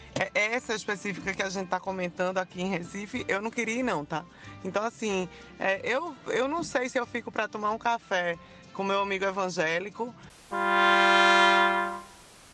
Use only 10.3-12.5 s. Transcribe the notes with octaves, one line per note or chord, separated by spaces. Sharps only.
G3 F4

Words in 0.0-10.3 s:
é essa específica que a gente tá comentando aqui em Recife, eu não queria ir não, tá? Então assim, é, eu, eu não sei se eu fico para tomar um café com meu amigo evangélico